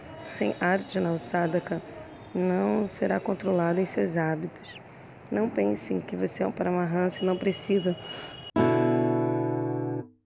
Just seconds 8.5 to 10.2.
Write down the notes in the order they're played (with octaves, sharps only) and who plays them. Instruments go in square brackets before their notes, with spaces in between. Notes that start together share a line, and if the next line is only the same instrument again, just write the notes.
[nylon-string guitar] B2 D3 E4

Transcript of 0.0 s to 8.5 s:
Sem Arjuna, o sadhaka não será controlado em seus hábitos. Não pense que você é um Paramahansa e não precisa